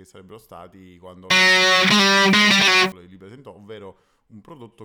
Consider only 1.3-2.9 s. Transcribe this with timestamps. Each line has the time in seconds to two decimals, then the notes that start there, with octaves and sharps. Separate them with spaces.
1.31 F#3
1.91 G#3
1.99 G3
2.34 G#3
2.51 G3
2.61 G3
2.67 F#3